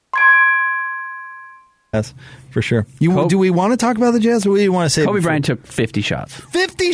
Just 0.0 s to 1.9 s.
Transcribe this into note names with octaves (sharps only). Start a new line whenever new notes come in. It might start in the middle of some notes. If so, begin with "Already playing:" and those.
C6 G#6 D7